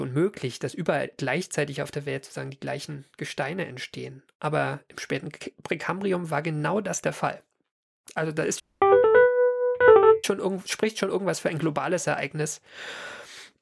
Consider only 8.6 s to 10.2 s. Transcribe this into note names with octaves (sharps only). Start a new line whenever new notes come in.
G4
B4
A4
B4
B4
A4
G4
A4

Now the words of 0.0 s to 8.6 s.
unmöglich, dass überall gleichzeitig auf der Welt sozusagen die gleichen Gesteine entstehen. Aber im späten Präkambrium war genau das der Fall. Also da ist